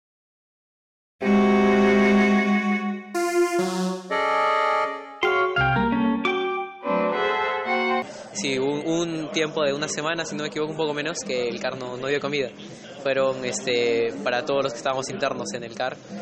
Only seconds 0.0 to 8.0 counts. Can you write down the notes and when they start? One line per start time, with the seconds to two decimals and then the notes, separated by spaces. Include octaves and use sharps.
1.22 C3 G#3 F#4
3.14 F4
3.58 F#3
4.10 C#4 G#4 A4 D5 D#5
5.23 F#4 G#4 C#5 F5 G5 C6
5.56 C2 C3 F5 G5 G#6
5.76 G3 A#3 A#4
5.92 C#4 A4
6.25 F#4 G5 D6
6.83 F#3 A3 C4 D4 B4
7.14 G#4 A4 C5 E5 F#5
7.63 A#3 F#4 C5 F#5 G5